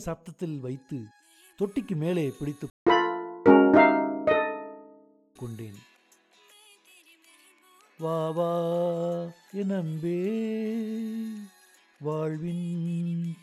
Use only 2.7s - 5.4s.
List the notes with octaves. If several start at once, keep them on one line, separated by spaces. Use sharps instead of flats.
F4 A4 B5
G#3 C#4 F#4 A#4
D#4 G4 E5 F5
A4 D#5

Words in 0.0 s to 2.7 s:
சத்தத்தில் வைத்து தொட்டிக்கு மேலே பிடித்து